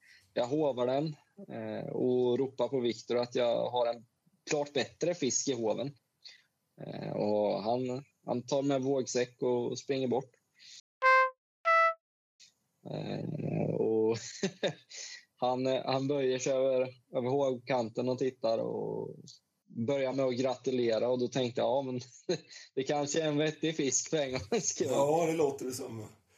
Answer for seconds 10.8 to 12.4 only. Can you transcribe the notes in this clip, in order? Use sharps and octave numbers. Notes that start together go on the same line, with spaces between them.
C5
E5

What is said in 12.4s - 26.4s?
Eh, och han, han böjer sig över, över hovkanten och tittar och börjar med att gratulera och då tänkte jag ja, men det kanske är en vettig fisk för en gångs skull. Ja, det låter det som.